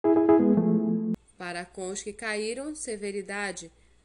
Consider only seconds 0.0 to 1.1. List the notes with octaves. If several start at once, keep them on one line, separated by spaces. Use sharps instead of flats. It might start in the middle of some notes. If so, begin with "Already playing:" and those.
E4 G#4
E4 G#4
E4 G#4
G#3 B3
F3 A3